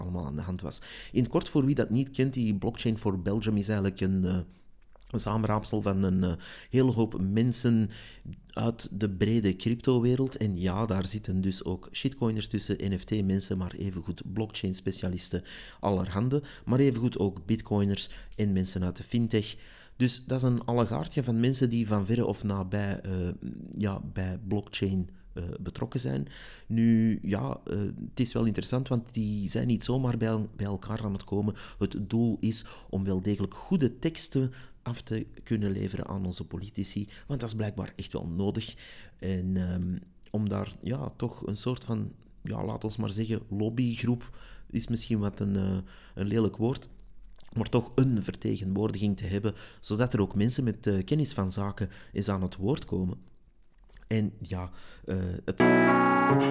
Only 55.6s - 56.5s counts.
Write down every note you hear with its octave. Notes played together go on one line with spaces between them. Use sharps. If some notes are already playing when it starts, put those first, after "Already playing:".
Already playing: B1 B2 F#3 E4
C#4
C#3